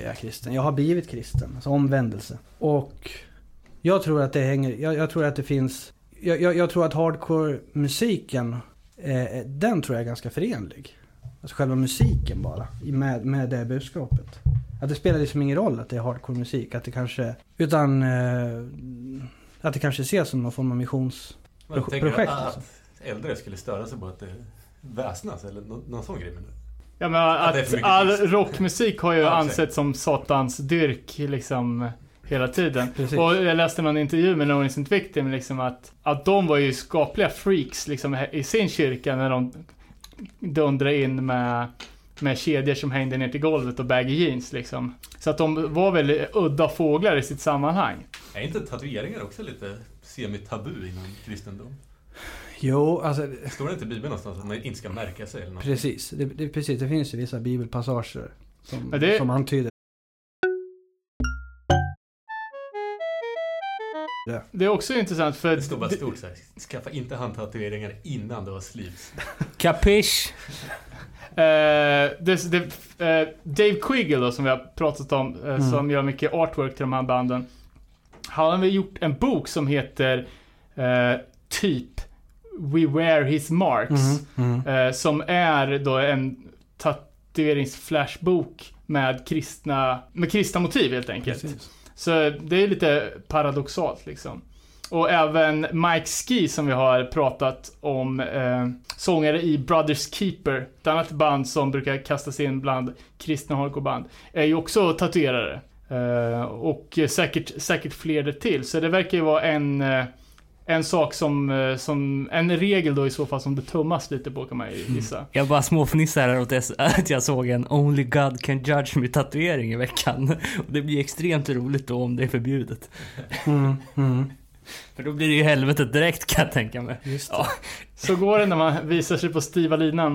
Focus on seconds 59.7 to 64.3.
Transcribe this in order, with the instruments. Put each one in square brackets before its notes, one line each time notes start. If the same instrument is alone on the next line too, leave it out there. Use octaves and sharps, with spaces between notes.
[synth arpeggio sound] F#4
B1 F6
F2 C#3 F#5 G5 G6
[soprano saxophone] A5
C#5
G#4
E5
A#4
E5
G5
A4
D#4
B5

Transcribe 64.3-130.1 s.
det. Det är också intressant för... Det står bara stort så här. Skaffa inte handtatueringar innan du har sleeves. Det, det, eh, Dave Quiggle då, som vi har pratat om, eh, Mm. som gör mycket artwork till de här banden. Han har väl gjort en bok som heter eh, typ We Wear His Marks. Mhm. Eh, som är då en tatueringsflashbok med kristna, med kristna motiv helt enkelt. Precis. Så det är lite paradoxalt liksom. Och även Mike Ski som vi har pratat om, eh, sångare i Brothers Keeper, ett annat band som brukar kastas in bland kristna hardcoreband, är ju också tatuerare. Eh, och säkert, säkert fler det till. Så det verkar ju vara en, eh, en sak som, eh, som, en regel då i så fall som det tummas lite på kan man ju gissa. Jag bara småfnissar här åt att jag såg en Only God Can Judge Me tatuering i veckan. Och det blir extremt roligt då om det är förbjudet. Mm, mm. För då blir det ju helvetet direkt kan jag tänka mig. Just Ja. Så går det när man visar sig på styva linan